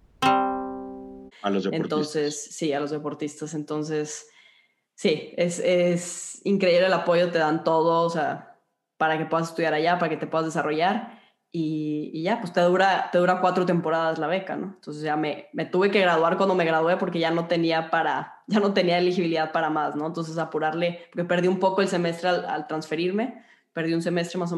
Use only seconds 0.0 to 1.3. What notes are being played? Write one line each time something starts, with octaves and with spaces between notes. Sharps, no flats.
G3 C4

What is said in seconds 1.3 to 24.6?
A los deportistas. Entonces, sí, a los deportistas. Entonces, sí, es, es increíble el apoyo, te dan todo, o sea, para que puedas estudiar allá, para que te puedas desarrollar y, ya, pues te dura, te dura cuatro temporadas la beca, ¿no? Entonces ya me, me, tuve que graduar cuando me gradué porque ya no tenía para, ya no tenía elegibilidad para más, ¿no? Entonces apurarle, porque perdí un poco el semestre al, transferirme, perdí un semestre más o